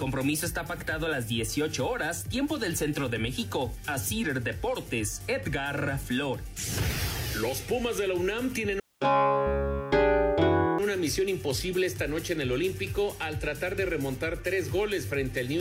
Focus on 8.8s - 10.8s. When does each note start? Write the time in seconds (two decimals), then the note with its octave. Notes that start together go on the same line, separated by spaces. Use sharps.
9.02 C#3 G#3 C#4
9.46 C#2
9.92 A1 D4 G4 G#4
10.38 F#2 E3 F#4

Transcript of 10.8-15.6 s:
una misión imposible esta noche en el Olímpico al tratar de remontar tres goles frente al New